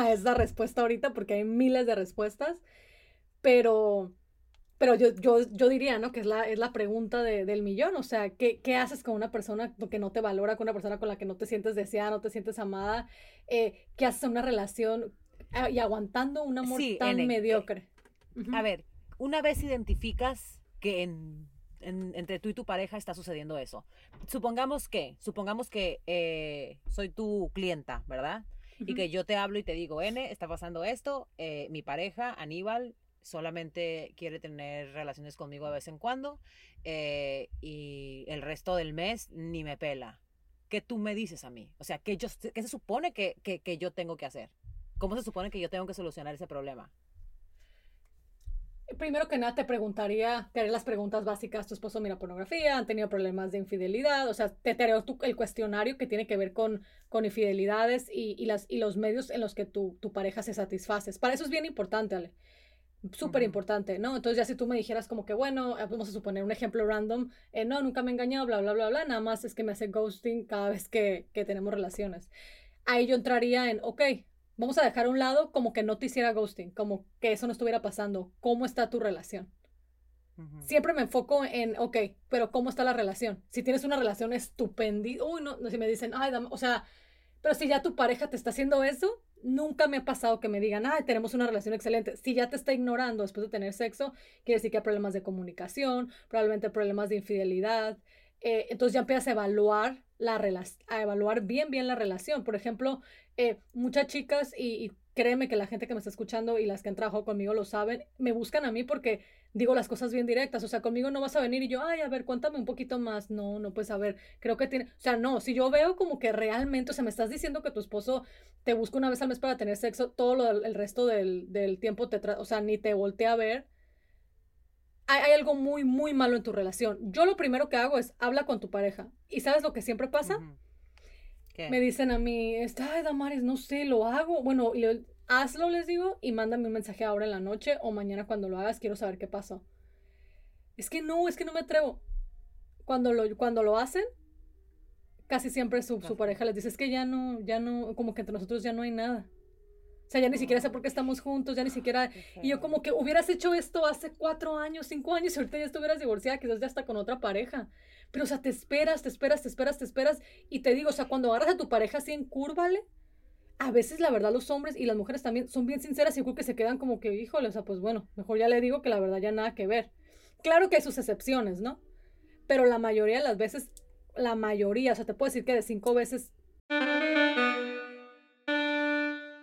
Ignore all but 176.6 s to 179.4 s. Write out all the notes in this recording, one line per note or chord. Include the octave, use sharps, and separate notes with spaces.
D4
C4
D4
D#4
D4
B3
D4